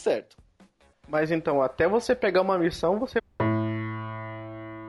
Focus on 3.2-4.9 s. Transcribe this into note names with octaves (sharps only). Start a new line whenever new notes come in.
A2